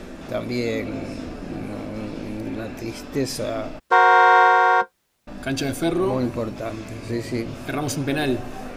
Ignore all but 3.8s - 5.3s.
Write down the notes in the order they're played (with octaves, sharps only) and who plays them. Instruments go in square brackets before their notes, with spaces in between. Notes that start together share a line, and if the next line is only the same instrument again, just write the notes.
[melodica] F#4 A#4 C5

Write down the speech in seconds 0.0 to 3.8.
también mm, una tristeza